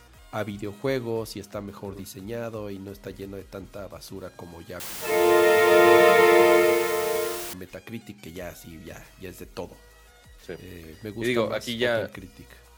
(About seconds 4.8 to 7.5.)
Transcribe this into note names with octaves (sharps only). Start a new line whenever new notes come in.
F4 A4 A#4 D#5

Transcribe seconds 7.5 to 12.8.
Metacritic, que ya sí, ya, ya es de todo. Eh, me gusta digo, aquí ya,